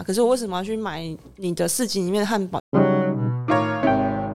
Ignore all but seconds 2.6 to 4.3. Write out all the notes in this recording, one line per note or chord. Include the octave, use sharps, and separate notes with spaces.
C#3 F#3 G3 D#4
B2
A2 D#3 F4 C#5 A#5 D6
G#1 C3 D#3 C#5 G5